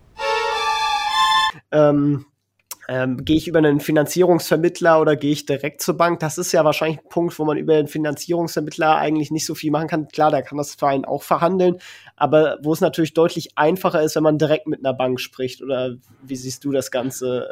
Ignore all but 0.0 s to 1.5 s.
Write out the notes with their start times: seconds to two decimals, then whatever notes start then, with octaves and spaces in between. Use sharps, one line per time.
0.20 A4 A#4 C#5 A5
0.52 G#5 A5 D6
1.11 A5 C6 A6